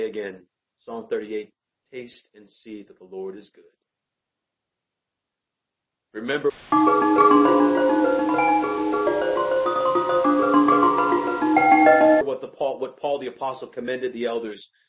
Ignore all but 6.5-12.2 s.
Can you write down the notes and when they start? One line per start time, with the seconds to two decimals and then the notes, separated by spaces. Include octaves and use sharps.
6.72 D#4 D6
6.87 G#4 B4
7.02 D#4
7.16 G#4 B4 D6
7.31 D4 C6
7.45 F4 C5 B5
7.60 D4
7.75 F4 C5
7.89 D#4
8.04 B4
8.19 D#4
8.29 B5
8.34 B4 G#5
8.48 D#4
8.62 G#4 B4
8.78 D#4
8.92 G#4 B4
9.07 F4 D5
9.21 C5
9.36 F4 C6
9.51 C5
9.66 F4 D#6
9.76 D#6
9.80 C5
9.85 C6
9.95 F4 D#6
10.09 C5 D#6
10.24 D4 D6
10.39 G#4 B4
10.54 D4 C6
10.68 G#4 B4 D6
10.83 F4 C6
10.98 B4 B5
11.12 F4
11.27 B4
11.42 D#4
11.56 B4 G5
11.71 D#4 G5
11.86 B4 D#5
12.01 D#4 D#5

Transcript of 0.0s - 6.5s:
again? Psalm 38, taste and see that the Lord is good. Remember